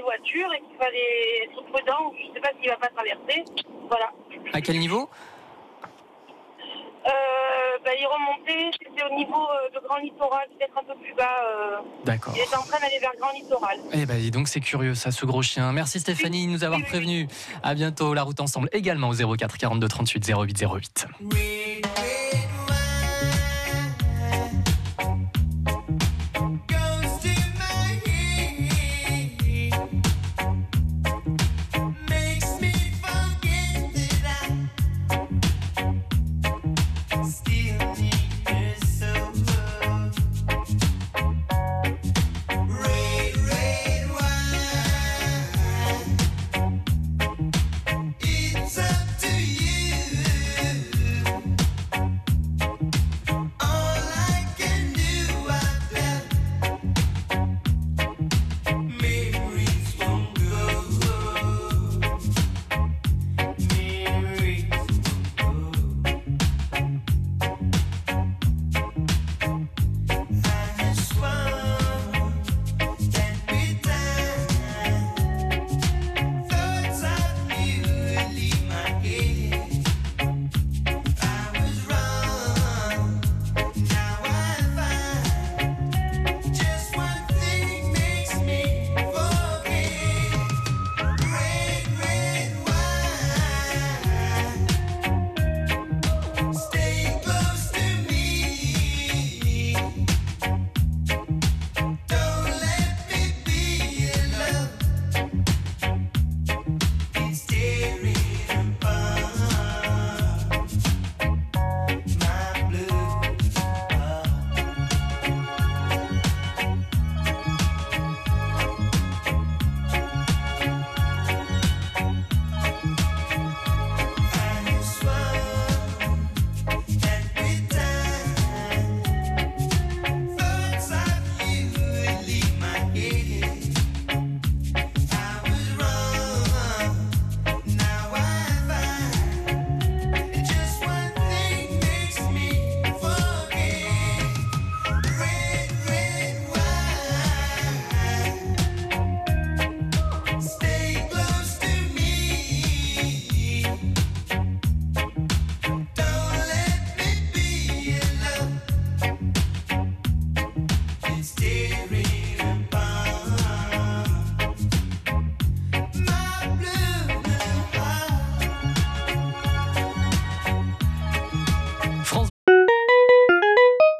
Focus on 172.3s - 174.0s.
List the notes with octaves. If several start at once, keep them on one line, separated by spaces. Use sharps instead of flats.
F#4
A#4
B4
B4
F4
G#4
B4
D#5